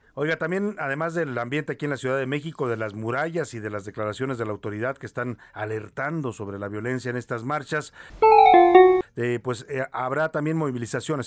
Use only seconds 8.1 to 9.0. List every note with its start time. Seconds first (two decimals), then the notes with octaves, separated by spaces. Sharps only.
8.22 A4 A5
8.32 G#5
8.38 G5
8.46 F#5
8.54 F4 F5
8.74 F#4 F#5